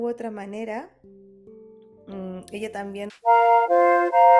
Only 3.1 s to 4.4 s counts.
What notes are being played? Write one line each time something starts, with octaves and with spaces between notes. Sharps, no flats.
A#4 F5 A#5
F4 C5 F5
C5 F5 A#5